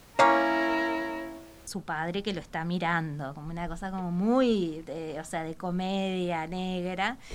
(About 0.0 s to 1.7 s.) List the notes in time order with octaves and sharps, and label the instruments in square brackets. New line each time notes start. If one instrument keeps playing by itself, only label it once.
[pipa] A#3 C#4 [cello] E4 A#4 [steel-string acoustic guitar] C#5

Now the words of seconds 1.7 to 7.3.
su padre que lo está mirando, como una cosa como muy, de, o sea, de comedia negra.